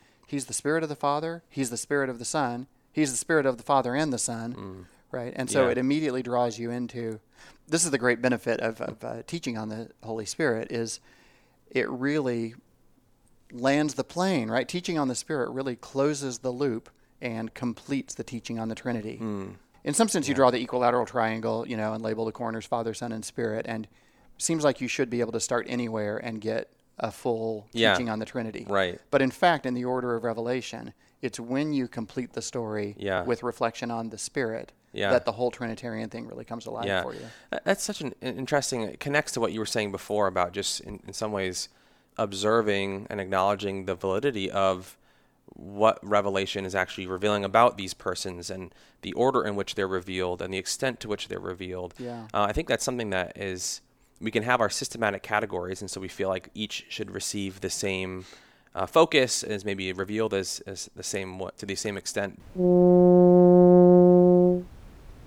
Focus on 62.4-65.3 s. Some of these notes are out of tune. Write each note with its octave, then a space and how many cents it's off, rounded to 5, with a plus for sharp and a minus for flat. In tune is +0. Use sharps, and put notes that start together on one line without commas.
F3 +40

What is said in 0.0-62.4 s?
He's the Spirit of the Father, He's the Spirit of the Son, He's the Spirit of the Father and the Son, mm. right? And so Yeah. it immediately draws you into this is the great benefit of, of uh, teaching on the Holy Spirit is it really lands the plane, right? Teaching on the Spirit really closes the loop and completes the teaching on the Trinity. Hmm. In some sense, you draw the equilateral triangle, you know, and label the corners Father, Son, and Spirit, and seems like you should be able to start anywhere and get a full Yeah. teaching on the Trinity. Right. But in fact, in the order of revelation, it's when you complete the story Yeah. with reflection on the Spirit Yeah. that the whole Trinitarian thing really comes alive Yeah, for you. That- that's such an interesting. It connects to what you were saying before about just in, in some ways observing and acknowledging the validity of what revelation is actually revealing about these persons and the order in which they're revealed and the extent to which they're revealed. Yeah. Uh, I think that's something that is we can have our systematic categories, and so we feel like each should receive the same uh, focus as maybe revealed as, as the same what to the same extent.